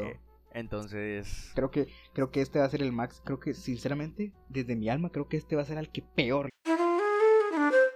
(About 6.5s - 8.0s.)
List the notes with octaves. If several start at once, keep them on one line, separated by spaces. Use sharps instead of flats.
E4
F4
G#4
A4
G#4
E4
D4
C5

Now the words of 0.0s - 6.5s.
Sí. Entonces, Creo que, creo que este va a ser el max. Creo que, sinceramente, desde mi alma, creo que este va a ser al que peor